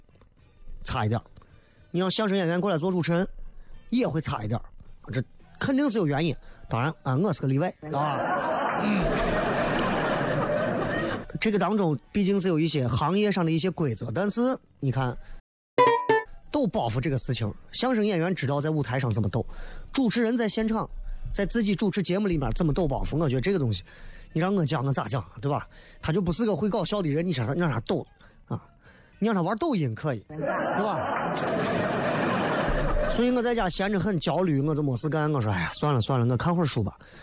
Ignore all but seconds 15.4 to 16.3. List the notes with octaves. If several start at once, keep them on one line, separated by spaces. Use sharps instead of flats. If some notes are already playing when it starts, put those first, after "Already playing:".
B4
A#4
A4